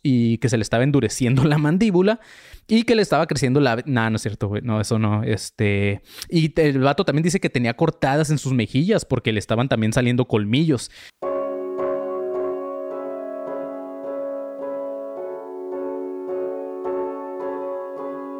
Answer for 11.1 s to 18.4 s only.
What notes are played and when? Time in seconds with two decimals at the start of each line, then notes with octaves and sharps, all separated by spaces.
11.22 G#3 C#4 F#4 C#5
11.78 G#3 C#4 F#4 C#5
12.34 G#3 C#4 F#4 C#5
12.90 C#4 G#4 B4 E5
13.46 C#4 G#4 B4 E5
14.03 C#4 G#4 B4 E5
14.58 C#4 G#4 B4 E5
15.16 C#4 F#4 A4 D#5
15.71 C#4 F#4 A4 D#5
16.27 C#4 F#4 A4 D#5
16.84 C#4 F#4 A4 D#5
17.39 C#4 G#4 B4
17.96 C#4 G#4 B4